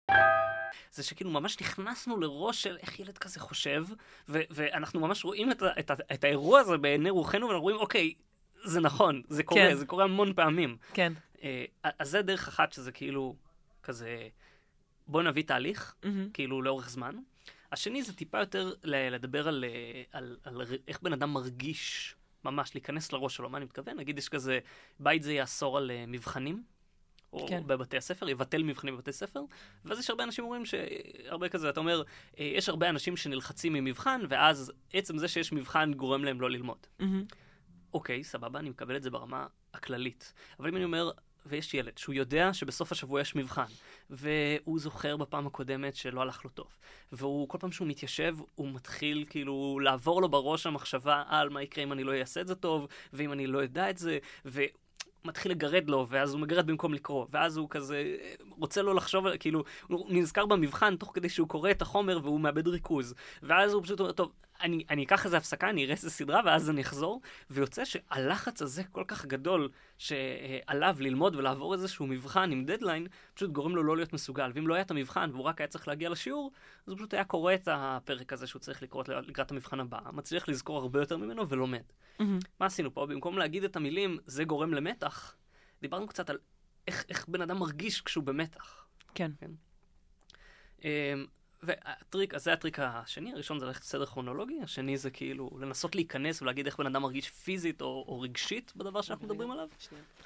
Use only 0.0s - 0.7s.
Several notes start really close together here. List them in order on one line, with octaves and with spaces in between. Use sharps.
G5 G#6 G6 E5 D#6